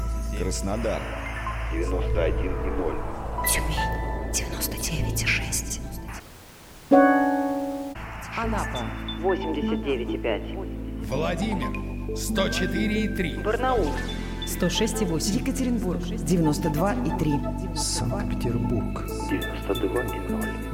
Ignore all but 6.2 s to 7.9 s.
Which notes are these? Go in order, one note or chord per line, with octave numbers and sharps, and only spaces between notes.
C#4 D4 B4 C#5 D#5 F#5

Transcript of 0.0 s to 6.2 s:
Краснодар. 91,0. Тюмень. 99,6.